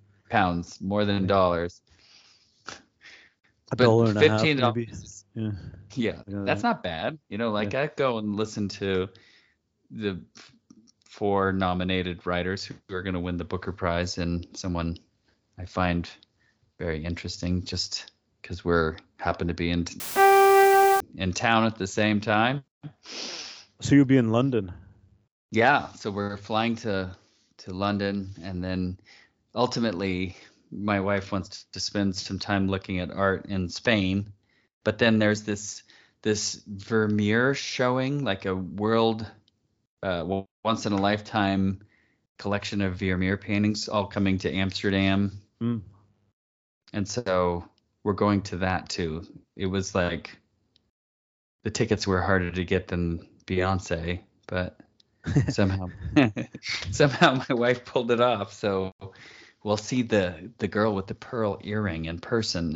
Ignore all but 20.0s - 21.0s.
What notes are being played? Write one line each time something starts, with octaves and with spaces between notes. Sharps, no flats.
G4